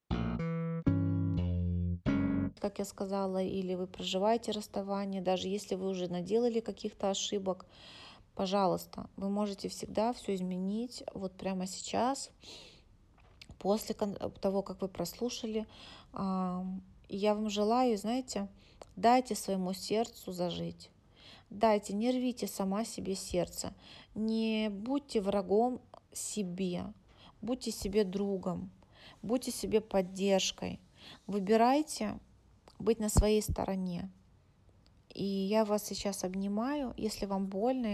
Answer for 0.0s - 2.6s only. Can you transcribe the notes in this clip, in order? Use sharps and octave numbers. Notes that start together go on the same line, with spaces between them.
A#1 A2
E3
G2 E3 C#4
F2
F#1 G2 G#3 C#4